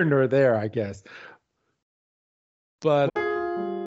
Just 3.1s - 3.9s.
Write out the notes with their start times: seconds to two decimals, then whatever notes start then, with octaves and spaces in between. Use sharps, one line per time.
3.15 F4 G#4
3.36 F4
3.56 G3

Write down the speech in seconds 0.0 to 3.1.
nor there, I guess. But